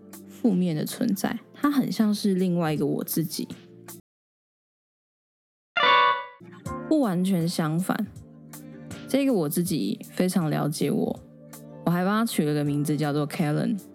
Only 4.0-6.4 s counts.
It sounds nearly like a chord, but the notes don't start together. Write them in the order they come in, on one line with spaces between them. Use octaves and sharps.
F5 D5 B4 C#5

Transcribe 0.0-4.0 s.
负面的存在，它很像是另外一个我自己。